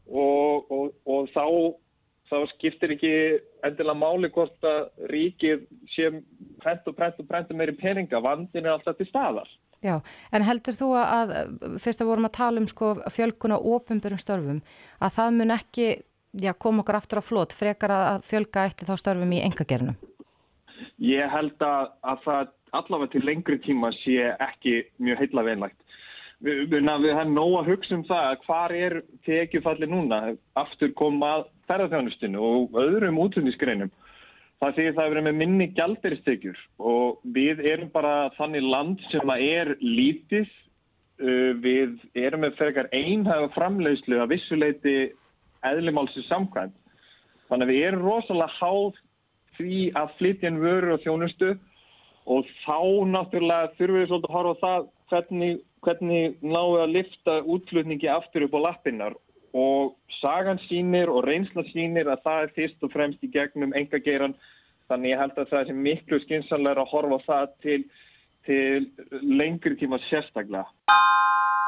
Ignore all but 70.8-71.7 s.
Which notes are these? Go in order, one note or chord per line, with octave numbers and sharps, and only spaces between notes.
G#5 C6 D#6 F6 G6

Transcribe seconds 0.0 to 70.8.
og, og, og þá, þá skiptir ekki endilega máli hvort að ríkið sé prent og prent og prent meiri peninga, vandin er alltaf til staðar Já, en heldur þú að, fyrst að vorum að tala um sko fjölkuna ofinbjörnum störfum, að það mun ekki já, koma okkur aftur á flót frekar að fjölka eitt þá störfum í engagernum? Ég held að, að það allavega til lengri tíma sé ekki mjög heila veinlægt. Við, við, við hefum nóg að hugsa um það að hvar er tekjufalli núna aftur koma ferðarþjónustinu og öðrum útlunnisgreinum Það segir það að við erum með minni gælderistekjur og við erum bara þannig land sem að er lítið, uh, við erum með frekar einhæfa framleiðslu að vissuleiti eðlimálsins samkvæmt. Þannig að við erum rosalega háð því að flytjan vöru og þjónustu og þá náttúrulega þurfum við svolítið að horfa það hvernig, hvernig náðu að lifta útflutningi aftur upp á lappinnar og sagan sínir og reynsla sínir að það er fyrst og fremst í gegnum engageiran þannig ég held að það er miklu skynsanlega að horfa það til, til lengri tíma sérstaklega.